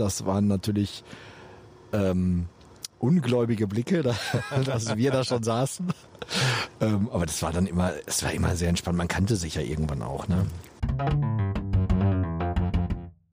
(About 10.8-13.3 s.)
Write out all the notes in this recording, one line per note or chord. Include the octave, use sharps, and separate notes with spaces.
B2
C3
C#3
D#3
D3
A2
G2
G2
F#2
F#2
G2
F#2
E2
F2
F2
F2
F2